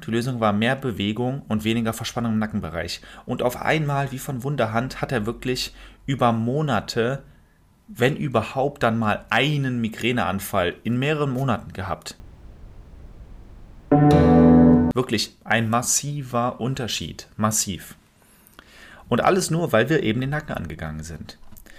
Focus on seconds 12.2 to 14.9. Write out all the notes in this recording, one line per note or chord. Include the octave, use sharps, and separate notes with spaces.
D3
E2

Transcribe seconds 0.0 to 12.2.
Die Lösung war mehr Bewegung und weniger Verspannung im Nackenbereich. Und auf einmal, wie von Wunderhand, hat er wirklich über Monate, wenn überhaupt, dann mal einen Migräneanfall in mehreren Monaten gehabt.